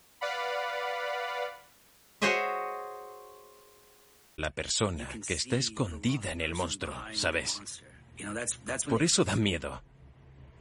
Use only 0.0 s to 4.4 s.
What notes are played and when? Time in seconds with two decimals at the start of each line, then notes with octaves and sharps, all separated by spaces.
0.21 B4 D5 F5 F#5 B5
2.22 F#4 G#4 C5 C#5 D#5 E5